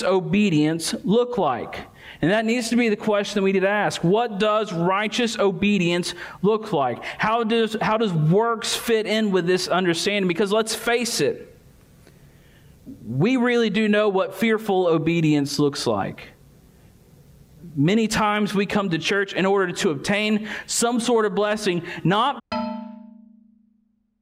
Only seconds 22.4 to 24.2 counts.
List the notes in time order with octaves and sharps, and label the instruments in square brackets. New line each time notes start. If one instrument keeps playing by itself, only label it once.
[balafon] G#3 A#3 D#5 A5 B5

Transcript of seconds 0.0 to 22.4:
obedience look like. And that needs to be the question that we need to ask. What does righteous obedience look like? How does, how does works fit in with this understanding? Because let's face it, we really do know what fearful obedience looks like. Many times we come to church in order to obtain some sort of blessing, not